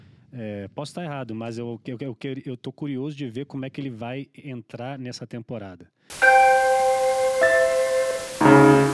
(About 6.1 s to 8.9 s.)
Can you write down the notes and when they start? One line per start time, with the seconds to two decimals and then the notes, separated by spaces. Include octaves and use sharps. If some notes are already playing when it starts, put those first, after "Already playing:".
6.22 C5 G5
7.41 E5 A6
8.41 D2 C#3 D#4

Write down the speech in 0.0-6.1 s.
é, posso estar errado, mas eu, eu, eu, eu tô curioso de ver como é que ele vai entrar nessa temporada.